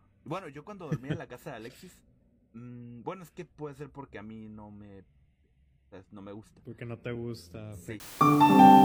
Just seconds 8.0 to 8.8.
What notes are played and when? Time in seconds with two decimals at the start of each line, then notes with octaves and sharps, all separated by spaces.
8.21 D3 D6
8.40 A5
8.49 G3 C4
8.59 G5